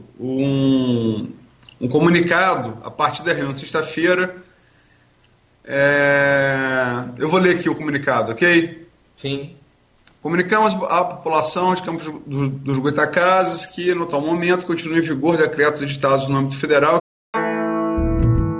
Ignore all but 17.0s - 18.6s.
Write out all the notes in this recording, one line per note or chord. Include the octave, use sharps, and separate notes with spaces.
E3 A3
D#1 D2
A#2 C#3
G2 D#3